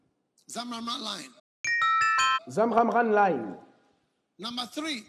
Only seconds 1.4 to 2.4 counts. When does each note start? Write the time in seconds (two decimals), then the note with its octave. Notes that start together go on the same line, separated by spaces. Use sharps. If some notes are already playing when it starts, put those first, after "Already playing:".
1.64 A#6 D7
1.82 E6
2.01 A6 E7
2.18 C6 G6 D#7 G7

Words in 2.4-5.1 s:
Zamramran Line. Number three.